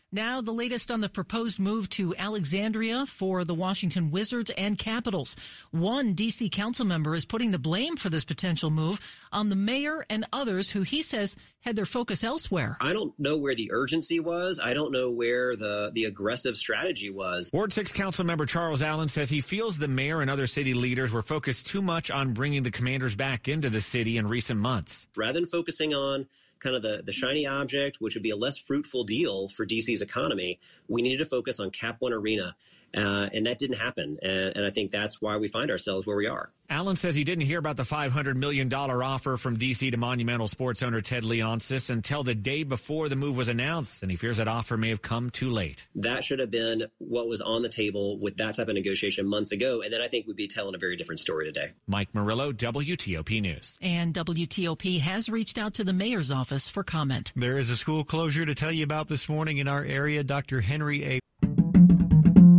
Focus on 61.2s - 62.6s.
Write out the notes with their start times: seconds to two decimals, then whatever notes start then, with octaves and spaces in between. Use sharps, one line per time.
61.43 D3
61.58 E3
61.74 F3
61.89 E3
62.00 E3
62.11 D#3
62.25 E3
62.36 F3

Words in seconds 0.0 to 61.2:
Now the latest on the proposed move to Alexandria for the Washington Wizards and Capitals. One DC council member is putting the blame for this potential move on the mayor and others who he says had their focus elsewhere. I don't know where the urgency was. I don't know where the, the aggressive strategy was. Ward 6 council member Charles Allen says he feels the mayor and other city leaders were focused too much on bringing the commanders back into the city in recent months. Rather than focusing on kind of the, the shiny object, which would be a less fruitful deal for DC's economy, we needed to focus on Cap One Arena. Uh, and that didn't happen. And, and I think that's why we find ourselves where we are. Allen says he didn't hear about the $500 million offer from DC to Monumental Sports owner Ted Leonsis until the day before the move was announced, and he fears that offer may have come too late. That should have been what was on the table with that type of negotiation months ago, and then I think we'd be telling a very different story today. Mike Murillo, WTOP News. And WTOP has reached out to the mayor's office for comment. There is a school closure to tell you about this morning in our area. Dr. Henry A.